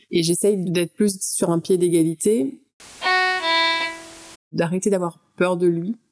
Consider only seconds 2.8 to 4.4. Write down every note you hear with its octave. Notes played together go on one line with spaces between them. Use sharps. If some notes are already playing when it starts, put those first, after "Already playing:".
F#4
E4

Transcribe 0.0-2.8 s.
Et j'essaye d'être plus sur un pied d'égalité,